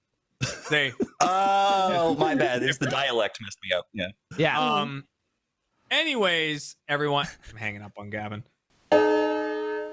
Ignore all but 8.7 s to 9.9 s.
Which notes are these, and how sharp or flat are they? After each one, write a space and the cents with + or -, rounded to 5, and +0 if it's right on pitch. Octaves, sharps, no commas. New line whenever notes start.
D#4 -25 G#4 +45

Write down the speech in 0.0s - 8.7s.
They, Oh, my bad. It's the dialect messed me up. Yeah. Yeah. Um. Anyways, everyone, I'm hanging up on Gavin.